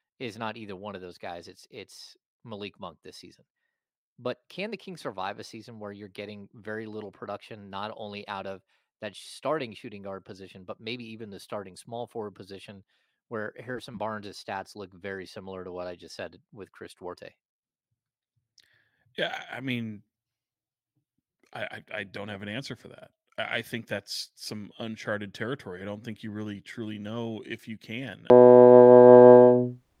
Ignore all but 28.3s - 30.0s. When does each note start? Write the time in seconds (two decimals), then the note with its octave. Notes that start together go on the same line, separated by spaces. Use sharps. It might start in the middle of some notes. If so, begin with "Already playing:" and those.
Already playing: B2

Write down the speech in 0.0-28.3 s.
is not either one of those guys. It's it's Malik Monk this season. But can the Kings survive a season where you're getting very little production, not only out of that starting shooting guard position, but maybe even the starting small forward position, where Harrison Barnes' stats look very similar to what I just said with Chris Duarte? Yeah, I mean, I, I, don't have an answer for that. I, think that's some uncharted territory. I don't think you really truly know if you can.